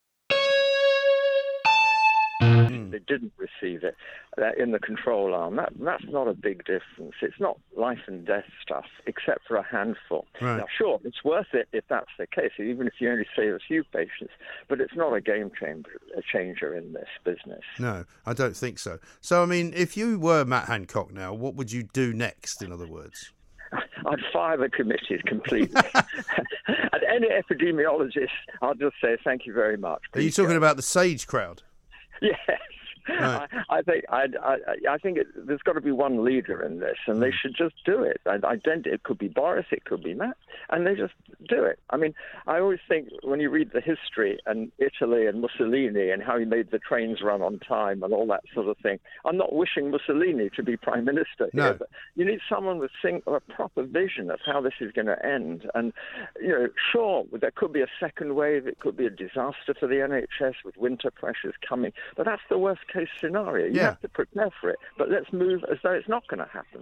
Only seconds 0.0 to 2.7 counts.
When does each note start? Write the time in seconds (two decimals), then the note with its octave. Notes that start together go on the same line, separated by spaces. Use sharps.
0.31 C#5
1.66 A5
2.41 A#2